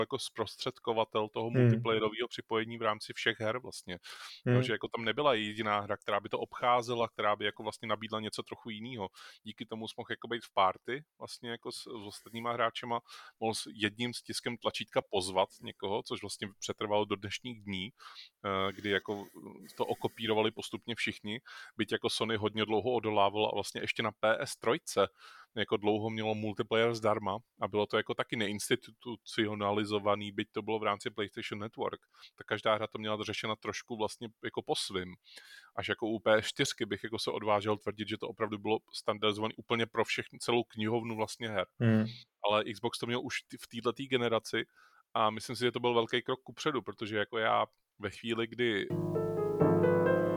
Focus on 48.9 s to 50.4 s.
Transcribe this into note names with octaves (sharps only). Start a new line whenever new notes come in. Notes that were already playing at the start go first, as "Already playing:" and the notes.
Already playing: G#1 G#2 F3
A4
G#4
G#1 G#2 F3 A4
B4
C5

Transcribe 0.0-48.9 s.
jako zprostředkovatel toho hmm. multiplayerového připojení v rámci všech her vlastně. Hmm. Takže jako tam nebyla jediná hra, která by to obcházela, která by jako vlastně nabídla něco trochu jiného. Díky tomu mohl jako být v party vlastně jako s, s ostatníma hráčema, mohl s jedním stiskem tlačítka pozvat někoho, což vlastně přetrvalo do dnešních dní, eh, kdy jako to okopírovali postupně všichni, byť jako Sony hodně dlouho odolávalo a vlastně ještě na PS3 jako dlouho mělo multiplayer zdarma a bylo to jako taky neinstitucionalizovaný, byť to bylo v rámci PlayStation Network, tak každá hra to měla řešena trošku vlastně jako po svým. Až jako u PS4 bych jako se odvážel tvrdit, že to opravdu bylo standardizované úplně pro všechny, celou knihovnu vlastně her. Hmm. Ale Xbox to měl už v této generaci a myslím si, že to byl velký krok kupředu, protože jako já ve chvíli, kdy